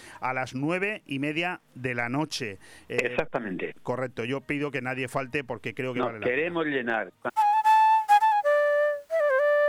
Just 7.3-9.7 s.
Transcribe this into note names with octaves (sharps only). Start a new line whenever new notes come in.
A5
G#5
A5
A5
G#5
A5
G#5
D5
E5
D5
C5
D5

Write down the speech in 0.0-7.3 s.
a las nueve y media de la noche. Eh, Exactamente. Correcto, yo pido que nadie falte porque creo que vale la Queremos llenar